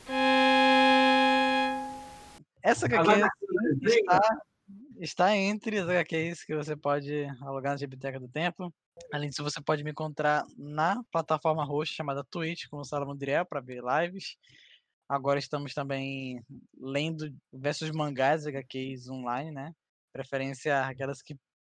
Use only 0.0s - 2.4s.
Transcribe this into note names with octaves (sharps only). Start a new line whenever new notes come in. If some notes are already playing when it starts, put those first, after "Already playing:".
C4 G#5